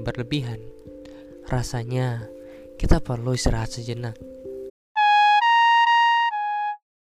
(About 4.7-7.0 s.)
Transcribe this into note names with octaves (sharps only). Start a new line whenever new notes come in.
G#5
A#5
A#5
G#5